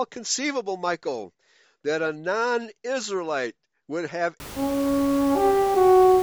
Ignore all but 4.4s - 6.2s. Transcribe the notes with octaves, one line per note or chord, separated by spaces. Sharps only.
C#4
G4
F#4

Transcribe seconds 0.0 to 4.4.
conceivable, Michael, that a non-Israelite would have